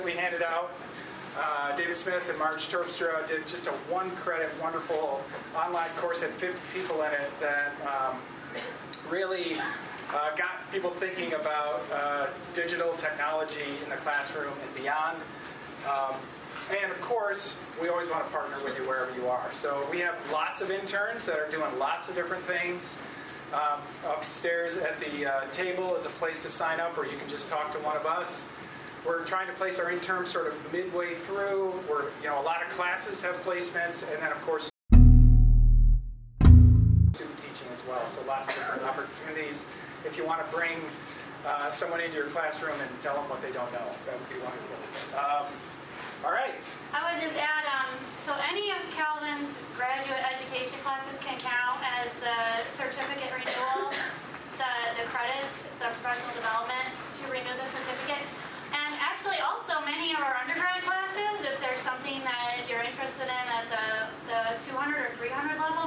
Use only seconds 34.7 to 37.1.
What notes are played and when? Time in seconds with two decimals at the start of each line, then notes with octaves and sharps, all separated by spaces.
34.92 D#1 B3
36.41 A1 E2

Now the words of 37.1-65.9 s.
student teaching as well. So lots of different opportunities. If you want to bring uh, someone into your classroom and tell them what they don't know, that would be wonderful. Um, all right. I would just add, um, so any of Calvin's graduate education classes can count as the certificate renewal, the, the credits, the professional development to renew the certificate. And actually also many of our undergrad classes, if there's something that you're interested in at the, the 200 or 300 level,